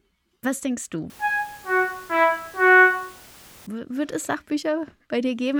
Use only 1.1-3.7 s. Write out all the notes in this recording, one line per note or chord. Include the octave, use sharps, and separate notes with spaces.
G#5
F#4
E4
F#4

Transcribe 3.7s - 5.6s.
Wird es Sachbücher bei dir geben?